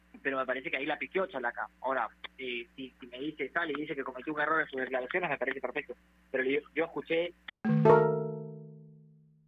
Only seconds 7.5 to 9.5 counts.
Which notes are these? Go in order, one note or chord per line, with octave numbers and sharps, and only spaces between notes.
D#3 A3
F#4 A4 A#4 E5